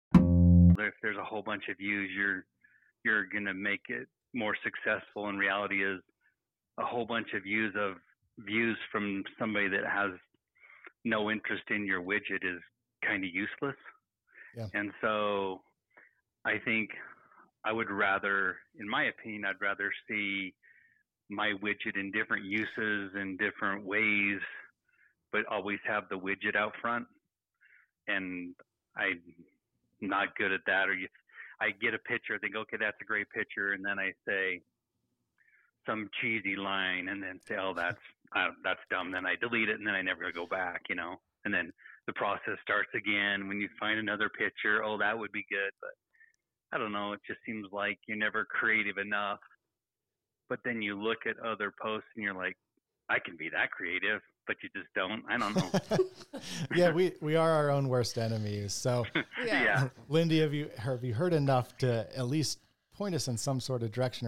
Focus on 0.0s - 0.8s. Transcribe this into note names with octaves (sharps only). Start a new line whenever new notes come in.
F2